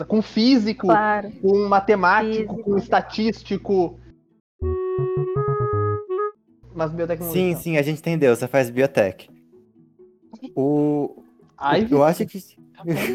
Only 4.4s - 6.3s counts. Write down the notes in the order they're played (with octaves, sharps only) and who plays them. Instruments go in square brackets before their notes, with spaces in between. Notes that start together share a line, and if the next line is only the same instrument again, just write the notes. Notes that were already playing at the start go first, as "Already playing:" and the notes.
[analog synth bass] E2 [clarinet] F#4
[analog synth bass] C#3
D3
[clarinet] F#4
[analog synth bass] C#3 [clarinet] G#4
[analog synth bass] C#3
B2
G#2
[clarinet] F#4
G#4